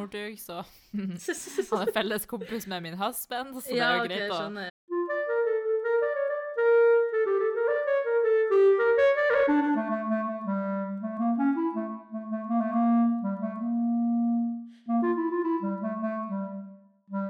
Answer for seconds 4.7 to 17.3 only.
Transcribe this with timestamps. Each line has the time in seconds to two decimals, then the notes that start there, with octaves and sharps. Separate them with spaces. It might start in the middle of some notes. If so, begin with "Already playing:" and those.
4.90 F4
5.09 D5
5.28 A#4
5.46 A4
5.64 A4
5.83 A#4
6.02 D5
6.15 C#5
6.29 D5
6.57 A#4
7.12 A4
7.26 G4
7.40 A4
7.55 A#4
7.68 D5
7.86 C#5
8.05 A#4
8.23 A4
8.50 G4
8.79 A#4
8.97 C#5
9.16 D5
9.30 A#4
9.34 C#5
9.48 D4
9.62 D4
9.76 A3
9.90 A3
10.09 A3
10.27 A3
10.45 G3
11.01 A3
11.19 A#3
11.38 C#4
11.56 E4
11.74 A3
12.12 A3
12.30 A3
12.48 A#3
12.60 A3
12.73 A#3
13.22 G3
13.40 A3
13.59 A#3
14.88 A#3
15.02 F4
15.17 E4
15.30 F4
15.44 E4
15.62 G3
15.82 A3
15.99 A3
16.27 G3
17.10 G3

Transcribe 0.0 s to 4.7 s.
Northug, så han er felles kompis med min husband, så det er jo greit å skjønner.